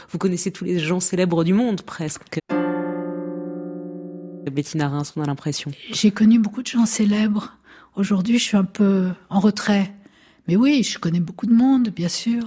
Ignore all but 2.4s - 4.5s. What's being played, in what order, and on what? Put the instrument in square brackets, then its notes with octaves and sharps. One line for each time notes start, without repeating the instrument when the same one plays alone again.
[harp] F3 F#3 D4 F4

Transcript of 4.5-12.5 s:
Bettina Reims, on a l'impression. J'ai connu beaucoup de gens célèbres. Aujourd'hui, je suis un peu en retrait. Mais oui, je connais beaucoup de monde, bien sûr.